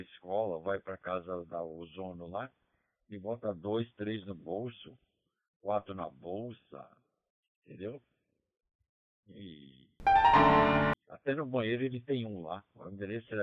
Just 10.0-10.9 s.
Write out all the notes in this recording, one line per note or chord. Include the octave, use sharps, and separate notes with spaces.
G5
A5
A#5
F#2 D3 A3 D4 A5 C6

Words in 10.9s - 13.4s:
até no banheiro ele tem um lá. O endereço ele